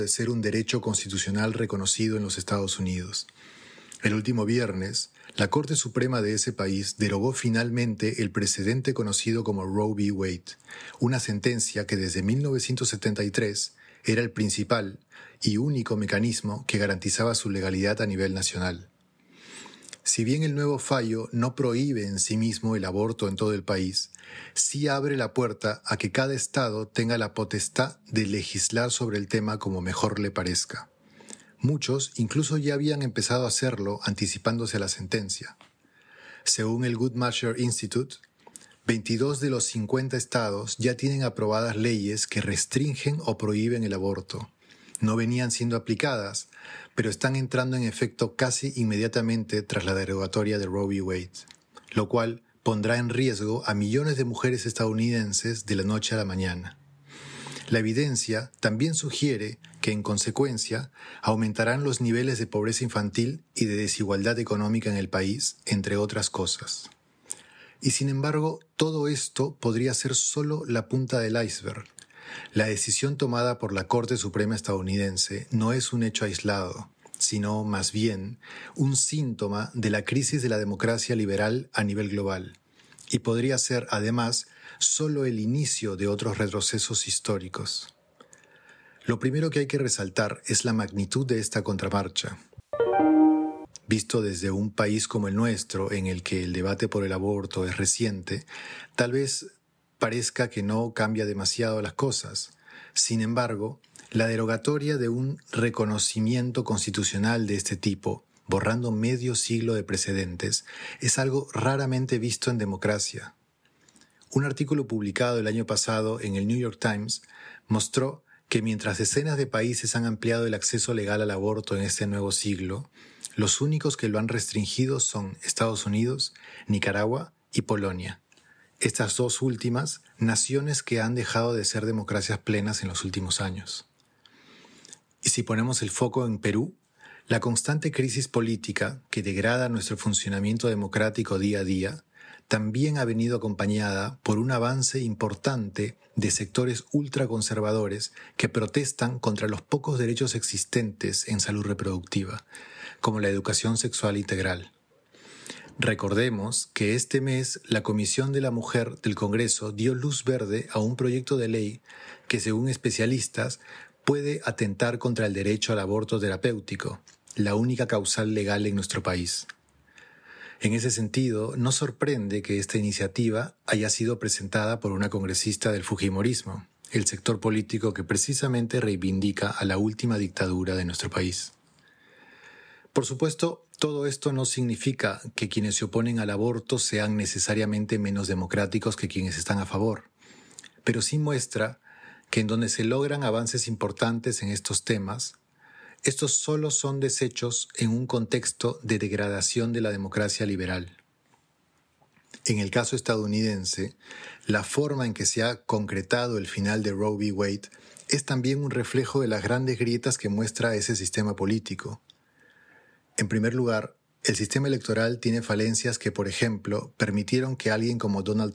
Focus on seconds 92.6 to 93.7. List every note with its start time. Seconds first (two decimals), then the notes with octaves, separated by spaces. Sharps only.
92.73 D5
92.80 A#4
92.86 F#4
92.93 G5
92.99 D#4